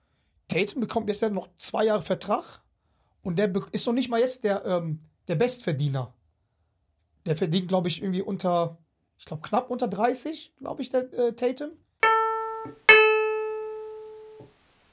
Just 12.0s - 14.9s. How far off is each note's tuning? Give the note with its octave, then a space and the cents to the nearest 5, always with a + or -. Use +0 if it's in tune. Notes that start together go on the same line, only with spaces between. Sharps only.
A4 +20
A4 -25